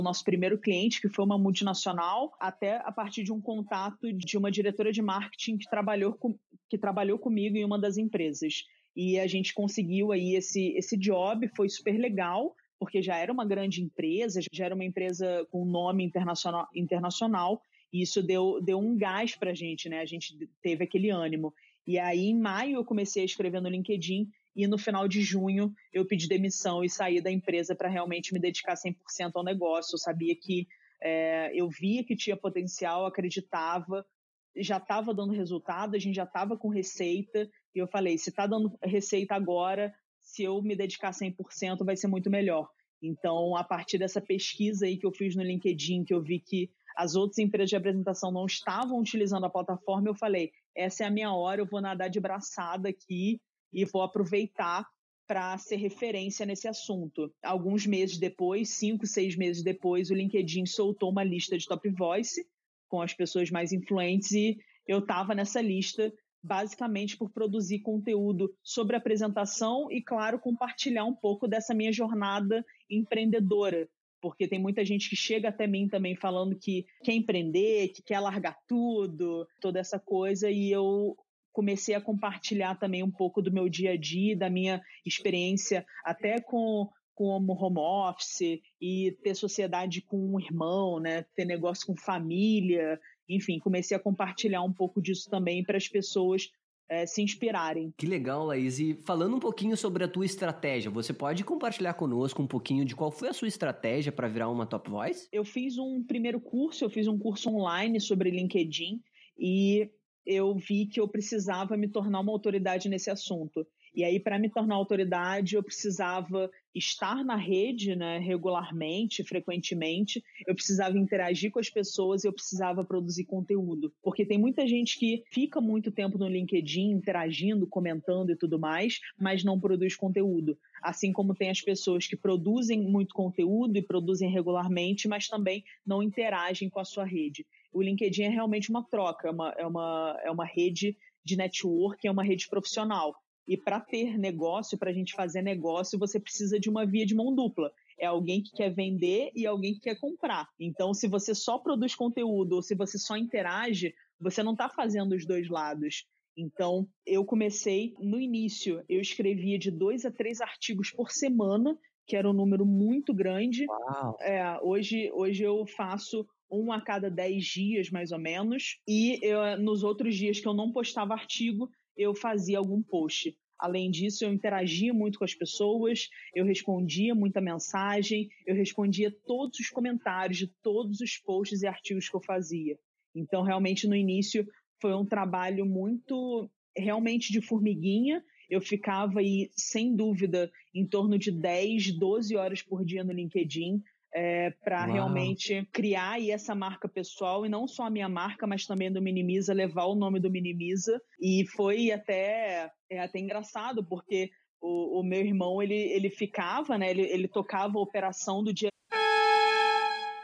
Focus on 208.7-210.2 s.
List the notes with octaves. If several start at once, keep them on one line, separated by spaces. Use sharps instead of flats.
A4 G#5